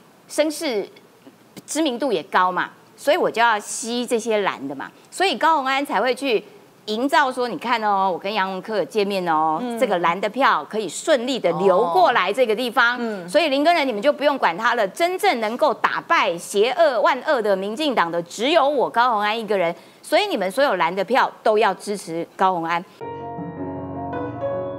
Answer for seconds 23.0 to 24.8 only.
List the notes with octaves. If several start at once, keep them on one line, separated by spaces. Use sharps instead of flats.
F#1 A#4
A#3
E3
F#2
F#1
A#3
A#1 B4
A#3
C#5
F#3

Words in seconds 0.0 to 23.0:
声势知名度也高嘛，所以我就要吸这些蓝的嘛，所以高鸿安才会去营造说，你看哦，我跟杨文科有见面哦，这个蓝的票可以顺利的流过来这个地方，所以林根人你们就不用管他了，真正能够打败邪恶万恶的民进党的只有我高鸿安一个人，所以你们所有蓝的票都要支持高鸿安。